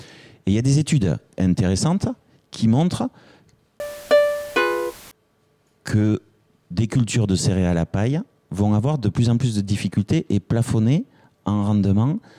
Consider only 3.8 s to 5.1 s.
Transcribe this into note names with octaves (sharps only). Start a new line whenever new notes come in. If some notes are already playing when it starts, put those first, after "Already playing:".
Already playing: D5
D5
F4 G#4 B4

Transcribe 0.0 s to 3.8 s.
Et il y a des études intéressantes qui montrent